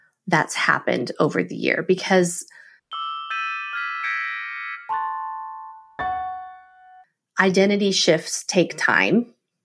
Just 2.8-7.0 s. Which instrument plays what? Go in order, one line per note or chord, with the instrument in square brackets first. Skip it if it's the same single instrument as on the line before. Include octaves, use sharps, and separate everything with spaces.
[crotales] D6 E6 G7
E6 G6 A6 B6 D#7 E7
F6 G#6 B6
G6 G#6 A#6 B6 C#7 D7
[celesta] A5 C6 C#6 F#6 A6
[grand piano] F#5 C#6 A6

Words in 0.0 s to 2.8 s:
that's happened over the year because